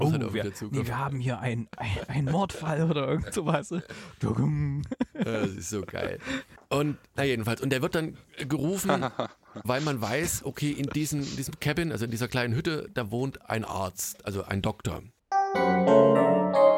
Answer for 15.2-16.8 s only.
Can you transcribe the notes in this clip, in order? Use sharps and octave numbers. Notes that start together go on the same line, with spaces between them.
G4
F#2 C4 G4 F#5 B5 C#7
C#3 A3 F4 A#4 C5
F#2 D3 D5 E5 A#5
C#4 D#4 C#5 D#5 C6